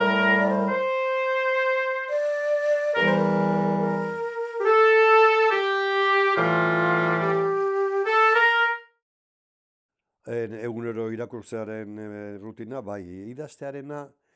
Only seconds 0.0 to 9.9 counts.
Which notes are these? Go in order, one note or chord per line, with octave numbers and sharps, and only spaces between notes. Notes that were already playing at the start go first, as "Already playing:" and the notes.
Already playing: A2 G3 A#4
D5
C5
A#4
C5
D5
E2 E3 G3 A#4
C5
A#4
A#4
G4
A4
G4
A2 E3 G3 F4
G4
A4
A#4